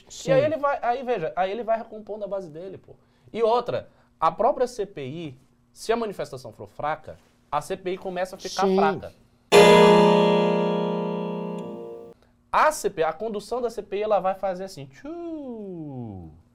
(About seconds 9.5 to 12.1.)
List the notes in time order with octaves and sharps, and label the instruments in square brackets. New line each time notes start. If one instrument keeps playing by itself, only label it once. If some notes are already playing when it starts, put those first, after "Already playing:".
[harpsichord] F3 G#3 A#3 G#4 B4 D5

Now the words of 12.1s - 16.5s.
A CPI, a condução da CPI, ela vai fazer assim, tchu,